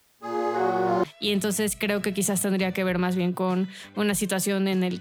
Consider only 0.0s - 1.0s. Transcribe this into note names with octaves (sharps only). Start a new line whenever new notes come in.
A#2 G#4
F#3 F#4
C3 F4